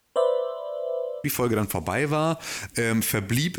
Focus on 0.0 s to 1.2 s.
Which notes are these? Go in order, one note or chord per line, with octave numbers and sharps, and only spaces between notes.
B4 C5 D5 E5